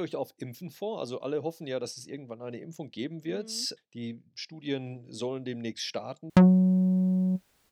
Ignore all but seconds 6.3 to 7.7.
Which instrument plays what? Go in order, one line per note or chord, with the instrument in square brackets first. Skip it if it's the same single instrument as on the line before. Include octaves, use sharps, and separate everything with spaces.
[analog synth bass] F#3